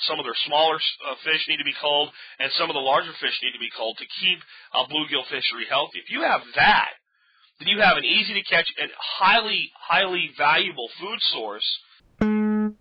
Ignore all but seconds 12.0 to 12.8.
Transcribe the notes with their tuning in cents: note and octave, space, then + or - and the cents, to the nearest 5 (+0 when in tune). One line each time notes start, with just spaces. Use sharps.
G#3 +45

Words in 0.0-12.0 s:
Some of their smaller uh, fish need to be culled, and some of the larger fish need to be culled to keep a bluegill fishery healthy. If you have that, then you have an easy to catch and highly, highly valuable food source